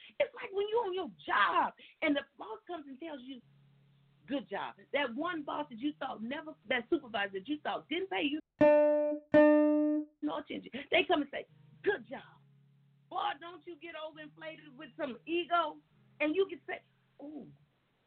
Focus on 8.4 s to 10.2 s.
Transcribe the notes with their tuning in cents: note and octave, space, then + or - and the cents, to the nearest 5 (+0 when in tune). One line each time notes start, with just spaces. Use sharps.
D4 +25
D4 +40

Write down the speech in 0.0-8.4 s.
It's like when you're on your job and the boss comes and tells you, good job. That one boss that you thought never, that supervisor that you thought didn't pay you